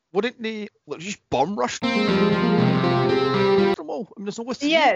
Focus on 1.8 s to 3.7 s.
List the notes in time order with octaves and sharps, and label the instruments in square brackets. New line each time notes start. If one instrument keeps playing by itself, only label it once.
[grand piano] A#3 [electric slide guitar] C4
[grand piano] G#3
[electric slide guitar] F3 [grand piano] G3
[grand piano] G#3
[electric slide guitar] F3 [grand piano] G3
[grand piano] A#3
G#3
[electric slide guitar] C3
[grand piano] C4
[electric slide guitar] C4 [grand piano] F4
[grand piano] G4
[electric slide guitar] C4 [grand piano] G#4
[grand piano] G#4
[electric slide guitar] G3 [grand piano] G4
[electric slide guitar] G3 [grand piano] F4